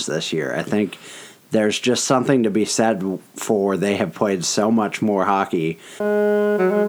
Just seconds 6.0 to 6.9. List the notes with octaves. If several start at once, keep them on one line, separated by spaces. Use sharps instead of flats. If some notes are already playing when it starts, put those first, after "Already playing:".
Already playing: G#3
F#3
G#3